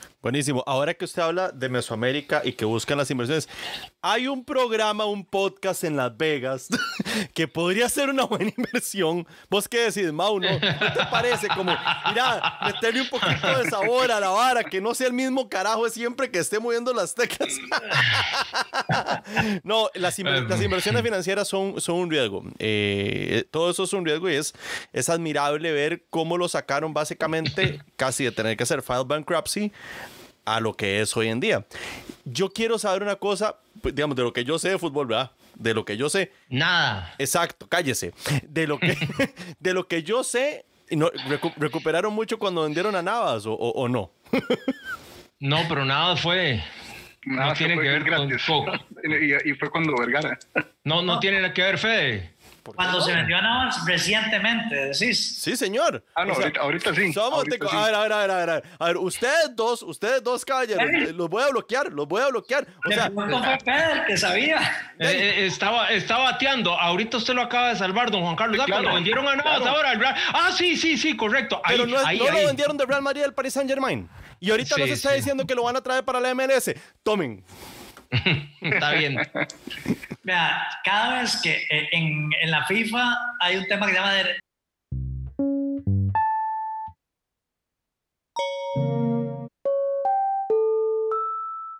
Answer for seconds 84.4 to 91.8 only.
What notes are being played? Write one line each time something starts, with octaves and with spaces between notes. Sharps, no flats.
C2
C#4
G2
A5
C#5 A#5
C#3 E3 A#3 C4
C#5
G5
A4
E6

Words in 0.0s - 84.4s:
Buenísimo. Ahora que usted habla de Mesoamérica y que buscan las inversiones, hay un programa, un podcast en Las Vegas que podría ser una buena inversión. ¿Vos qué decís, Mau? ¿No, te parece? Como, mira, meterle un poquito de sabor a la vara, que no sea el mismo carajo siempre que esté moviendo las teclas. no, las, las, inversiones financieras son, son un riesgo. Eh, todo eso es un riesgo y es, es admirable ver cómo lo sacaron básicamente casi de tener que hacer file bankruptcy a lo que es hoy en día. Yo quiero saber una cosa, pues, digamos, de lo que yo sé de fútbol, ¿verdad? De lo que yo sé. Nada. Exacto, cállese. De lo que, de lo que yo sé, no, recu ¿recuperaron mucho cuando vendieron a Navas o, o, o no? no, pero nada fue... Nada no tiene que ver gratis. con... Y, y, fue cuando Vergara. No, no, no. tiene nada que ver, Fede. Cuando se vendió a Navas recientemente, decís. Sí, señor. Ah, no, O sea, ahorita, ahorita sí. Somos ahorita de- sí. a ver, a ver, a ver, a ver, a ver. A ver, ustedes dos, ustedes dos caballeros, Ey. eh, los voy a bloquear, los voy a bloquear. O De sea, pronto fue Pedro que sabía. Eh, eh, estaba, estaba bateando. Ahorita usted lo acaba de salvar, don Juan Carlos. Sí, claro, Cuando vendieron a Navas claro. ahora. el Real- Ah, sí, sí, sí, correcto. Ahí, pero no, es- ahí, no ahí. lo vendieron del Real Madrid al Paris Saint Germain. Y ahorita Sí, nos está sí. diciendo que lo van a traer para la MLS. Tomen. Está bien. Vea, cada vez que eh, en, la FIFA hay un tema que se llama de-